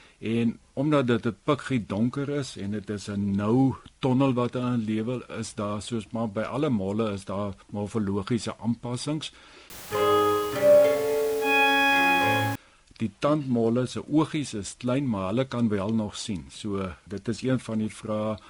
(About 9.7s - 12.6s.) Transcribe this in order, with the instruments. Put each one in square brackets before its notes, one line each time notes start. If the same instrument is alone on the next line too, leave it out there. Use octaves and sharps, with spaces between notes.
[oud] G2 D#3 C5 [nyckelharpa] G#4
[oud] C3 G3 [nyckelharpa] C#4
[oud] A4 F5
[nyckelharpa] C#4 G#5
[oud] F#3 F4
A2 C4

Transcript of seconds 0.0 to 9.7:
en omdat dit 'n pikkie donker is en dit is 'n nou tonnel wat aan lewe is daar soos maar by alle molle is daar morfologiese aanpassings